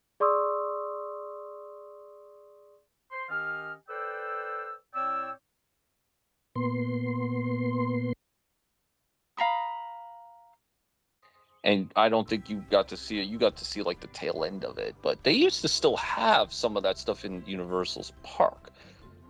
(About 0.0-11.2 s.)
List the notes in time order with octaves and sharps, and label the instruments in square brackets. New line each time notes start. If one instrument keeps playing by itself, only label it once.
[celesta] G#4 D5 C6 C#6 D#6 E6
[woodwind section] C5 C6
D#3 C#4 G4 D#5 F5 F6
A4 B4 C5 D5 G5 E6
A2 C4 C#5 D5 G5 E6
[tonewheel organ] A#2 B3 C6
[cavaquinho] F5 A#5 B5 D#6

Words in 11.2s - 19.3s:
And I don't think you got to see it. You got to see like the tail end of it, but they used to still have some of that stuff in Universal's park.